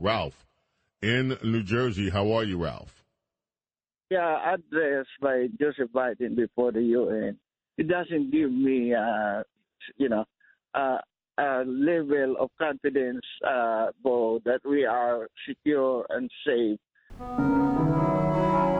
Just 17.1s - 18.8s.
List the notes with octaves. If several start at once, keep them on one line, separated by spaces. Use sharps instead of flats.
B3
C#3 A#4
B3
D#3 E4
F#3
E4
F#3
C#4